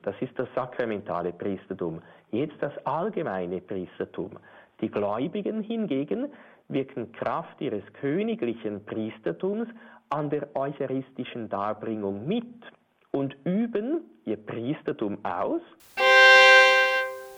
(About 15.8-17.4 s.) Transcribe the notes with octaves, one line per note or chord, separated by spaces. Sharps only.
G4 C5